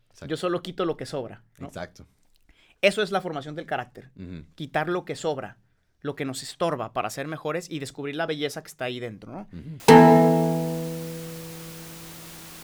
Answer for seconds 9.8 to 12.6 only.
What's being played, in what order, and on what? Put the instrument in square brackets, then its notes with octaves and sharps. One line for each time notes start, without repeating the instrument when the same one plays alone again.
[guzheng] E3 [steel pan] B3 A4 A#5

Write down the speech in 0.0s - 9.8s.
Exacto. Yo solo quito lo que sobra, ¿no? Exacto. Eso es la formación del carácter, quitar lo que sobra, lo que nos estorba para ser mejores y descubrir la belleza que está ahí dentro, ¿no?